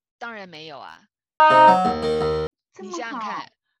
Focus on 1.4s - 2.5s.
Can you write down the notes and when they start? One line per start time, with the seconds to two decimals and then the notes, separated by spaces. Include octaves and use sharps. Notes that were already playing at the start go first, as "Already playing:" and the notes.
Already playing: D#4
1.50 C3
1.68 F#3
1.85 D#2
2.03 D#3
2.21 D#2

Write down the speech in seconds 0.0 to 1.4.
当然没有啊。